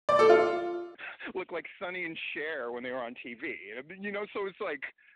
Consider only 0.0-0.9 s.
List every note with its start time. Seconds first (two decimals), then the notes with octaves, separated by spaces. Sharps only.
0.09 D5
0.19 A4
0.29 F4